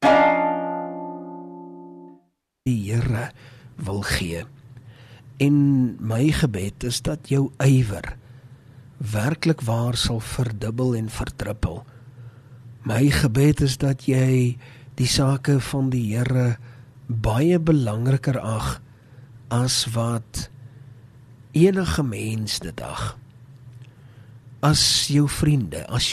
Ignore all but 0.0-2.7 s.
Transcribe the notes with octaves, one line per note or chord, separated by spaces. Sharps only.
F3 C#4 D4 D#5 F5 A#5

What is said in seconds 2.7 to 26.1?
die Here wil gee. En my gebed is dat jou ywer werklik waar sal verdubbel en vertrippel. My gebed is dat jy die sake van die Here baie belangriker ag as wat enige mens dit ag. As jou vriende, as